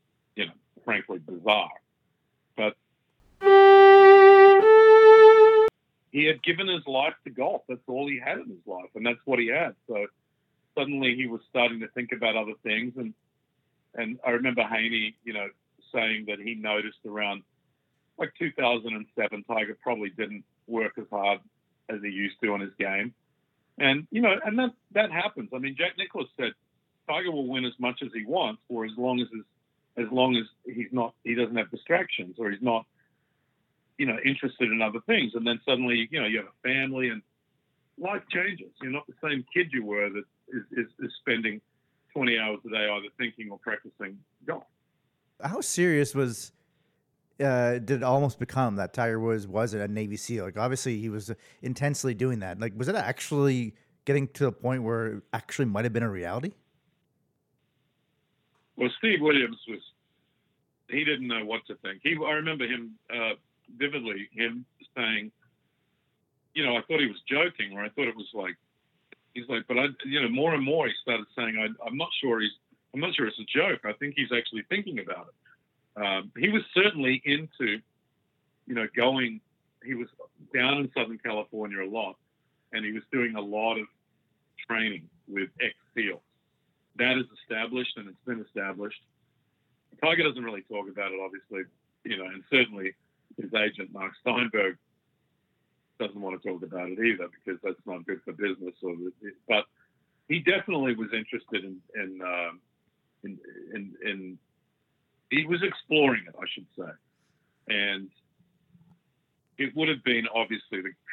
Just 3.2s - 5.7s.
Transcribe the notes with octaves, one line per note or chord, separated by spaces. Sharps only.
G4
A4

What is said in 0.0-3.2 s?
you know, frankly bizarre. But